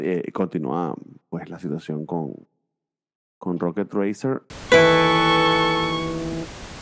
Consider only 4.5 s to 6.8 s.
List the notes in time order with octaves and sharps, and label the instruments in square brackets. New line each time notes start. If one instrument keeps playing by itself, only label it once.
[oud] D#2 E3 [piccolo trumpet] A4 [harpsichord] B4 [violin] C#6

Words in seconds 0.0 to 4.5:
Eh, continúa, pues, la situación con, con Rocket Racer.